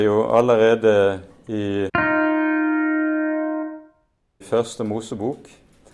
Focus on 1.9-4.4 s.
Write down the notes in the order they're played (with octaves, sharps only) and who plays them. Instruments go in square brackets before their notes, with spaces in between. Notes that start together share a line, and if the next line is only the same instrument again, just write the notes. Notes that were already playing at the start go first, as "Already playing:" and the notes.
[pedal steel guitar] D#4 F4